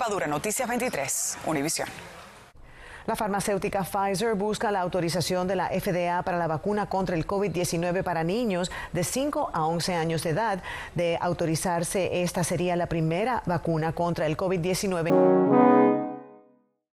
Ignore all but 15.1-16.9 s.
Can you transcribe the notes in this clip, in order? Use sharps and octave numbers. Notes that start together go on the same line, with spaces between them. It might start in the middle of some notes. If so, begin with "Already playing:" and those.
Already playing: D#3 F#3 C#4
C#3 G#3 B3 D#4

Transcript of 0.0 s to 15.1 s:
Padura, Noticias 23, Univisión. La farmacéutica Pfizer busca la autorización de la FDA para la vacuna contra el COVID-19 para niños de 5 a 11 años de edad. De autorizarse, esta sería la primera vacuna contra el COVID-19